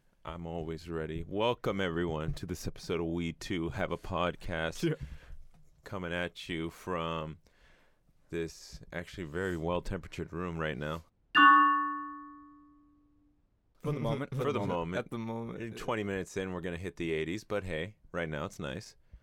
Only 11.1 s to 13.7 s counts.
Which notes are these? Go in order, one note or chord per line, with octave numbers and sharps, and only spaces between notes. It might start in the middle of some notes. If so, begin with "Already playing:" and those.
D4 C#6 D#6 F#6 A6 F7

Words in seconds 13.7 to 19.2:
For the moment. For the moment. At the moment. In 20 minutes in, we're gonna hit the 80s, but hey, right now it's nice.